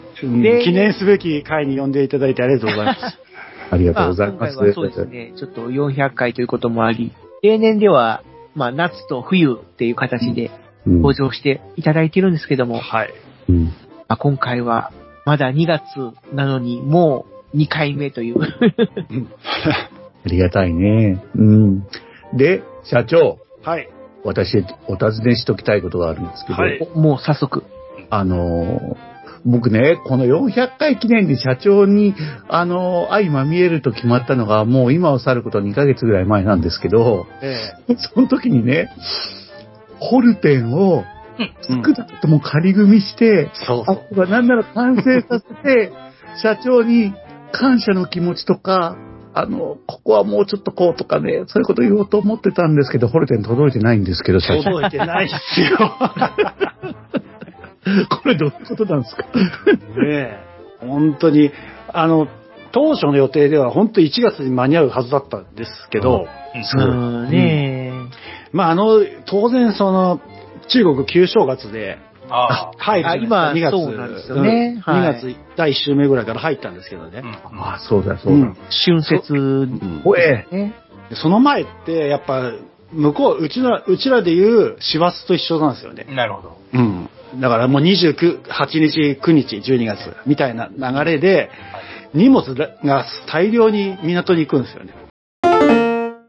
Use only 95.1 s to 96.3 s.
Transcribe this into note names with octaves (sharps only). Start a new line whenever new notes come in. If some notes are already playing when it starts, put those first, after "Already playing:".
F4
A4
D4
A#3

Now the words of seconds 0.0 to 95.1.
記念すべき回に呼んでいただいてありがとうございます。ありがとうまあございます。今回はそうですね、ちょっと400回ということもあり、例年では、まあ夏と冬っていう形でうん登場していただいてるんですけども、はい。うんまあ、今回は まだ2月 なのにもう2回目という。ありがたいね。うん。で、社長、はい。私、お尋ねしときたいことがあるんですけど、はい。おもう早速。あのー 僕ね、この400回記念で社長に、あのー相まみえると決まったのが、もう今を去ること2ヶ月ぐらい前なんですけど、え その時にね、ホルテンをえ少なくとも仮組みして、そうあとはなんなら完成させて、社長に感謝の気持ちとか、あの、ここはもうちょっとこうとかね、そういうこと言おうと思ってたんですけど、ホルテン届いてないんですけど、社長。届いてないっすよ。これどういうことなんですか？ねえ。本当に、あの、当初の予定では本当1月に間に合うはずだったんですけど、うん、ねまああの、当然その、中国旧正月で あい今2月。そうなんですよねうんはい2月第1週目ぐらいから入ったんですけどねあ。。うん。あ、そうだそうだ。春節おえその前って、やっぱ、向こう、うちの、うちらで言う、師走と一緒なんですよね。なるほど。うん。だからもう29、8日、9日、12月、みたいな流れで、荷物が大量に港に行くんですよね。